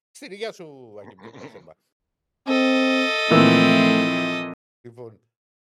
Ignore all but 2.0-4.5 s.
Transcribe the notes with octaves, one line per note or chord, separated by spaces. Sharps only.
C4 A4 D#5
A#2 E3 F3 A3 C4 E4 E6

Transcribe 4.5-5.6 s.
Λοιπόν,